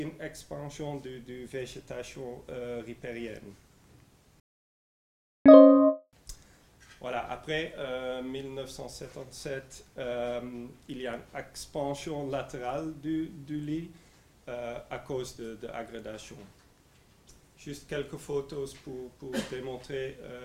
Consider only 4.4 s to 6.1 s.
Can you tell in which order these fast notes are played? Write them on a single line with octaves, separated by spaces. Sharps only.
C#4 D#5 C#5 C5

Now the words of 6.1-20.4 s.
Voilà, après 1977, euh, euh, il y a une expansion latérale du, lit euh, à cause de, de Juste quelques photos pour, pour démontrer